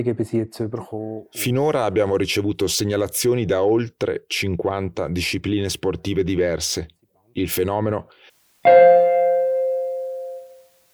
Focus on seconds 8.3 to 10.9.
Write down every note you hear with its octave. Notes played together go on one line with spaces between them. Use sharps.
C5 F5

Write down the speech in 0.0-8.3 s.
Finora abbiamo ricevuto segnalazioni da oltre 50 discipline sportive diverse. Il fenomeno